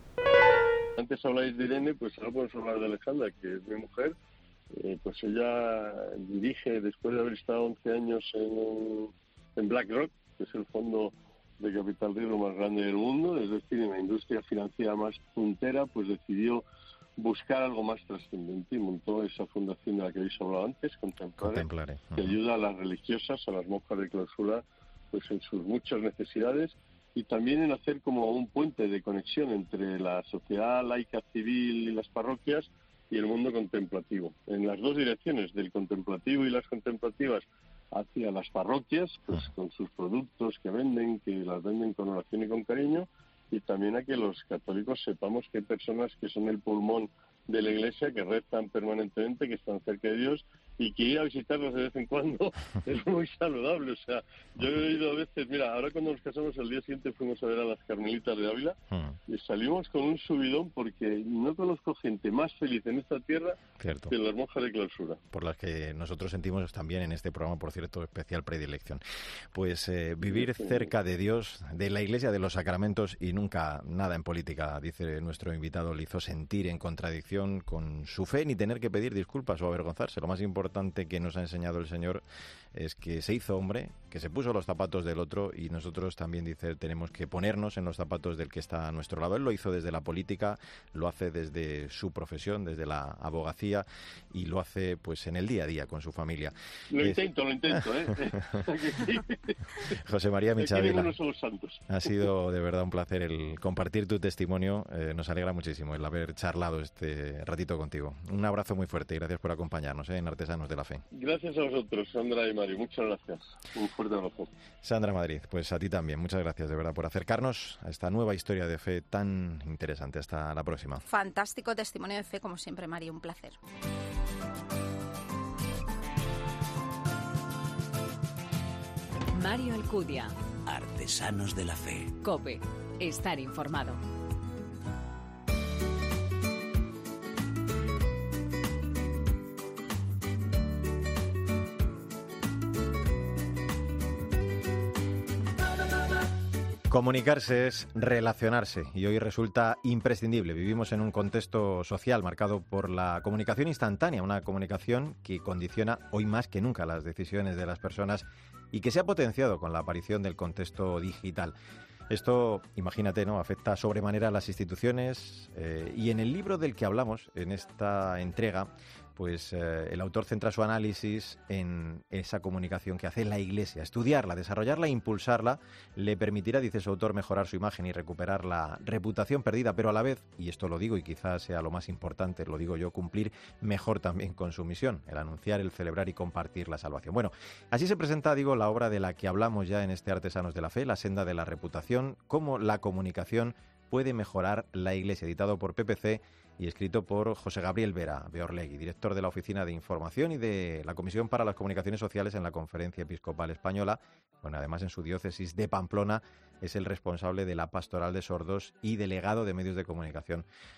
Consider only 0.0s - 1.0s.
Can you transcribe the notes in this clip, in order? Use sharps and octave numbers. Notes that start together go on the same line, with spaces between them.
B4
C#5
B4
A5
A#4